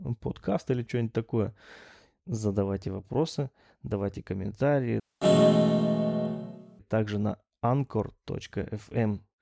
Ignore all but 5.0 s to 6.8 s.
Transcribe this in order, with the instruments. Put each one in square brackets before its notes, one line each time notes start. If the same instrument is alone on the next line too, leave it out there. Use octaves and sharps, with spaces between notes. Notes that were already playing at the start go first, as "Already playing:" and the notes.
[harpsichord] F#2 B2 E3 G#3 A3 D#4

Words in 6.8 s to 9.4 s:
Также на anchor.fm